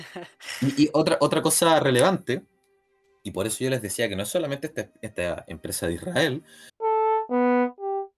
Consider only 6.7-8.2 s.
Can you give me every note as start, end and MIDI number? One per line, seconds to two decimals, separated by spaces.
6.82 7.21 69
7.30 7.64 59
7.80 8.01 67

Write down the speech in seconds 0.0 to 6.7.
y, otra, otra cosa relevante, y por eso yo les decía que no es solamente esta, esta empresa de Israel,